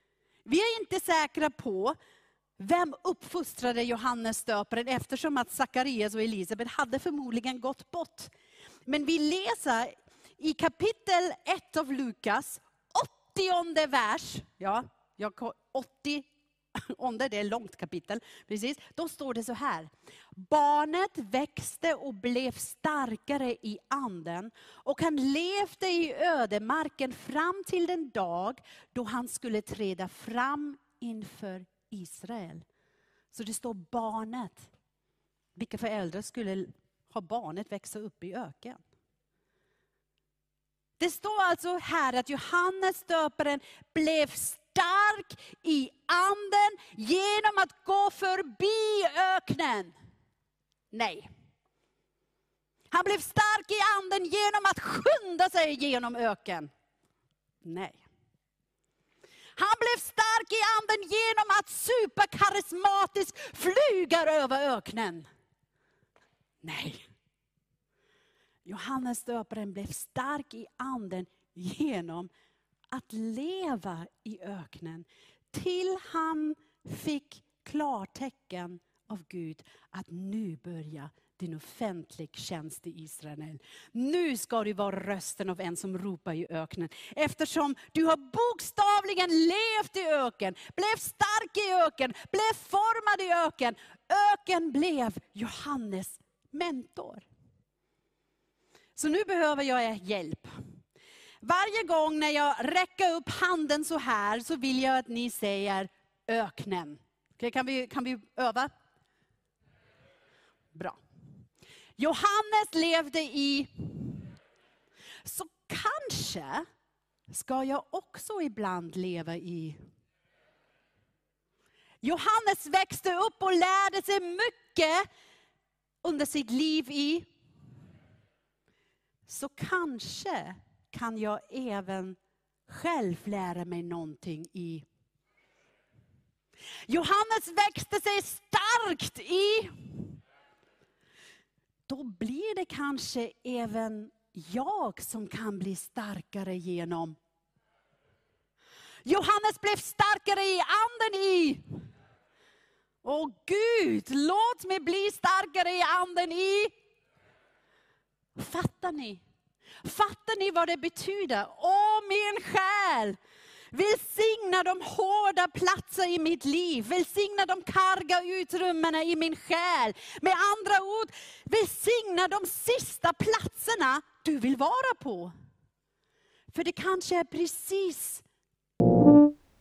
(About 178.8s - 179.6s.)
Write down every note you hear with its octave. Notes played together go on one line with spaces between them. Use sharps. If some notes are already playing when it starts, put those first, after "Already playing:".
Already playing: B1 A#2 F3
D4